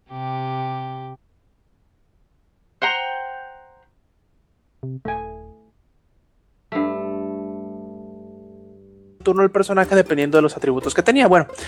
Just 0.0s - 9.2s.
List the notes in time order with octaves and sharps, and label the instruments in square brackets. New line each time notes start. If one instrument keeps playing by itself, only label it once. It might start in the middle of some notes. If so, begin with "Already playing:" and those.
[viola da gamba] C3 [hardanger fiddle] G4
[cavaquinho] C5 F#5 G5 A#5
[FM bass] C3
[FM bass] D#1 [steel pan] A3 G#5
[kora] G2 A3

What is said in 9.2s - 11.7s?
turno al personaje dependiendo de los atributos que tenía. Bueno,